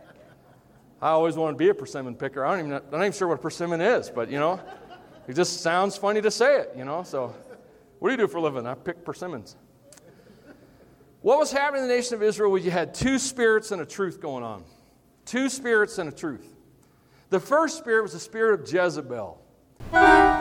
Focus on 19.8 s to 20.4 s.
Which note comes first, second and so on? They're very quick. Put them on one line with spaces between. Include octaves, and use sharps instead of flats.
E4 F#5 G4 D#4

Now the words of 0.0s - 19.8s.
I always wanted to be a persimmon picker. I don't even, I'm not even sure what a persimmon is, but you know, it just sounds funny to say it, you know. So, what do you do for a living? I pick persimmons. What was happening in the nation of Israel was you had two spirits and a truth going on. Two spirits and a truth. The first spirit was the spirit of Jezebel.